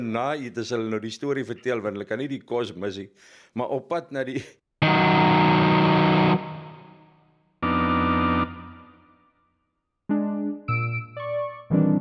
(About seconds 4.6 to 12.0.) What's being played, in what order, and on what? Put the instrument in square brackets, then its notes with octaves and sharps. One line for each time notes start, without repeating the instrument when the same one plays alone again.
[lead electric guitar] D#3 F#3
[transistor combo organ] F2 B3 D4 D#4 D6 F6
[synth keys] G#3 D4
A#2 E6 D7
D5 C#6
A#2 D#3 E3 G3 C4 D4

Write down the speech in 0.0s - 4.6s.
na eet as hulle nou die storie vertel want hulle kan nie die kos mis nie. Maar op pad na die